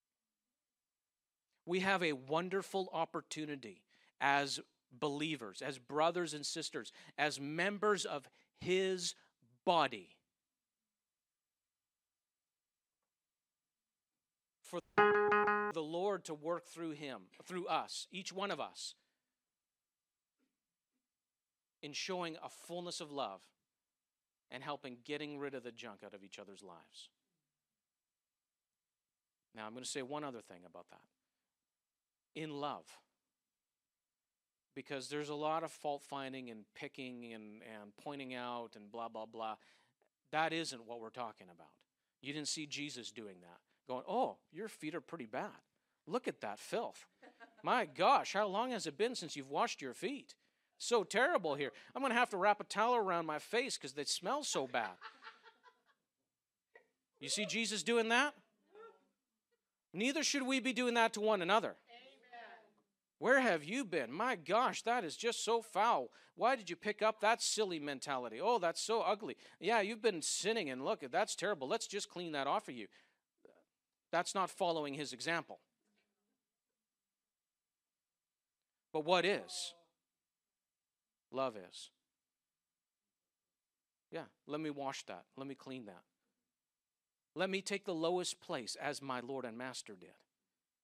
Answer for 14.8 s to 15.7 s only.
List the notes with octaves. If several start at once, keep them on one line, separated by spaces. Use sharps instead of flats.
G#3 G#4 G#5
G#3
G#3
G#3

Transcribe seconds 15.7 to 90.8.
the Lord to work through Him, through us, each one of us, in showing a fullness of love and helping getting rid of the junk out of each other's lives. Now, I'm going to say one other thing about that. In love. Because there's a lot of fault finding and picking and, and pointing out and blah, blah, blah. That isn't what we're talking about. You didn't see Jesus doing that. Going, oh, your feet are pretty bad. Look at that filth. My gosh, how long has it been since you've washed your feet? So terrible here. I'm going to have to wrap a towel around my face because they smell so bad. You see Jesus doing that? Neither should we be doing that to one another. Where have you been? My gosh, that is just so foul. Why did you pick up that silly mentality? Oh, that's so ugly. Yeah, you've been sinning, and look, that's terrible. Let's just clean that off of you. That's not following his example. But what is? Love is. Yeah, let me wash that. Let me clean that. Let me take the lowest place as my Lord and Master did